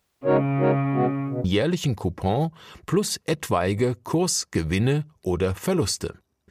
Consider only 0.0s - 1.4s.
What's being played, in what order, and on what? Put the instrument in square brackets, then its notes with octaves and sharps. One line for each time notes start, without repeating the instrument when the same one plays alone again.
[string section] C#3 [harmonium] G#3 D#4 F#4 A#4 C#5
[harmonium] G#3 D#4 F#4 A#4 C#5
B2 G#3 B3 F#4
B2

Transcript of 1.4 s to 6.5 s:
jährlichen Coupon plus etwaige Kursgewinne oder Verluste.